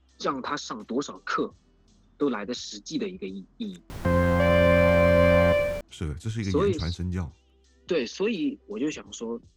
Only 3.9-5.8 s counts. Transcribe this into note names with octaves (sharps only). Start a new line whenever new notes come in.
F2 C5
D5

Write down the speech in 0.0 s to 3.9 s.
让他上多少课都来的实际的一个意意义。